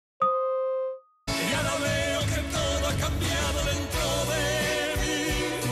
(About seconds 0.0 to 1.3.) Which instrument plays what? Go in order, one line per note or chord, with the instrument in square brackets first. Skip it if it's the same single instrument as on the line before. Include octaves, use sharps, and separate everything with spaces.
[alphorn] C5 [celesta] D#6